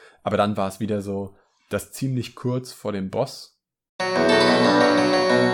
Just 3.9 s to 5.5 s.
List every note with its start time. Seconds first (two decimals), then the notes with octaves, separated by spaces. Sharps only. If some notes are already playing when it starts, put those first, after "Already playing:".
4.00 F#3
4.16 E2
4.29 F#3 A4
4.41 B4
4.48 B2
4.65 G2
4.81 F#3
4.98 F#3
5.13 F#3
5.30 B2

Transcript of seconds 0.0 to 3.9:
Aber dann war es wieder so, dass ziemlich kurz vor dem Boss